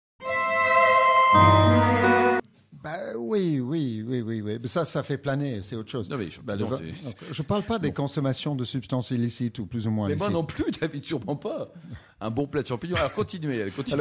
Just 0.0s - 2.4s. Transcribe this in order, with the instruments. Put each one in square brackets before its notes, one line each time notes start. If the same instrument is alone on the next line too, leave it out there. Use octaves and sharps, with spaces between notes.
[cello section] C5 E5
[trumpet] C6
[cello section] G2 A#2 E3 [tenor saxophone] D#4
[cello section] A#3 B3
[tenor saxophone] F#4 [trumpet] B4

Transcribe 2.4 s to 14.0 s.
Bah oui, oui, oui, oui, oui. Mais ça, ça fait planer, c'est autre chose. Non, mais Bah, le vin- c'est- donc, je parle pas des consommations de substances illicites ou plus ou moins Mais moi non plus, David, sûrement pas. Un bon plat de champignons. Alors, continuez, allez, continuez.